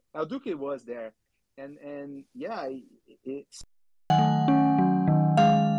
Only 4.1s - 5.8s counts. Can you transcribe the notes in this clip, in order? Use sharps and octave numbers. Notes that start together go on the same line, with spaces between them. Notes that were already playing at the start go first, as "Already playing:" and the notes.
Already playing: D#3 F#3 F#5 G#5
A3
C#4
F#3
D#3
G#3 F5